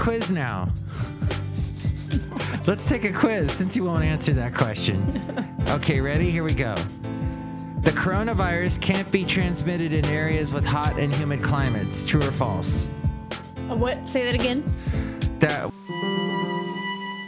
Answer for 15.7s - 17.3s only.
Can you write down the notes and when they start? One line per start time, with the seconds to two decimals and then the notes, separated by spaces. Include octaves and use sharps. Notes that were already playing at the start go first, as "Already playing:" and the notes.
Already playing: G3
15.89 F3 B5
16.02 G3
16.16 F3
16.29 G3
16.41 F3
16.72 G3 B5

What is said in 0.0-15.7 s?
quiz now. Let's take a quiz since you won't answer that question. Okay, ready? Here we go. The coronavirus can't be transmitted in areas with hot and humid climates. True or false? What? Say that again. That